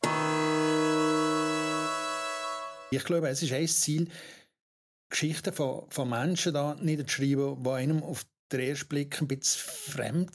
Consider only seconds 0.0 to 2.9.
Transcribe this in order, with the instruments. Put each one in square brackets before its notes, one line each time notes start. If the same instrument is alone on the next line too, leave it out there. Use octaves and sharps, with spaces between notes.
[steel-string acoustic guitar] D#3 [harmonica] B4 C#5 E5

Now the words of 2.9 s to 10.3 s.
Ich glaube, es ist ein Ziel, Geschichten von, von Menschen da niederzuschreiben, die einem auf den ersten Blick ein bisschen fremd